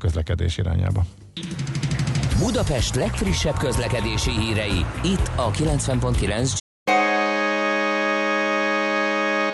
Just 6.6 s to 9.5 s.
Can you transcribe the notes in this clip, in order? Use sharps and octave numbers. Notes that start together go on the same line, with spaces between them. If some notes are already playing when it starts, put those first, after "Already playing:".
G#3 D#4 C5 C#5 F#5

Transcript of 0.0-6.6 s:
közlekedés irányába. Budapest legfrissebb közlekedési hírei, itt a 90.9